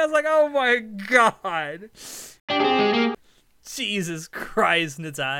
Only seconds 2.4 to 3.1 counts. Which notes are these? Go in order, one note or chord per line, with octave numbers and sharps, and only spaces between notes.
D4 G4
C4 D4 G#4
G4
G#3
A#3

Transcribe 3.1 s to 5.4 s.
Jesus Christ, Natai.